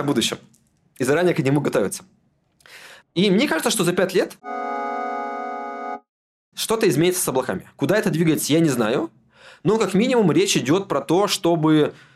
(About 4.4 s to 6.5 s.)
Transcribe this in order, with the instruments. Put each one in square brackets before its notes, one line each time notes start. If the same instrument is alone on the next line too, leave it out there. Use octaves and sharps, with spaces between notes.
[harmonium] A#3 B3 C#4 G#4 F#5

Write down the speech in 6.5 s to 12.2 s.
что-то изменится с облаками. Куда это двигается, я не знаю. Но как минимум речь идет про то, чтобы